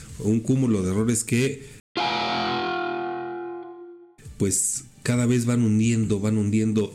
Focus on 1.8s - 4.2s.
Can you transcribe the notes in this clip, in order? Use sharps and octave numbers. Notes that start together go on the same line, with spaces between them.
F4 F5 F#5 G#5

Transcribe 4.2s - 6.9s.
pues cada vez van hundiendo, van hundiendo.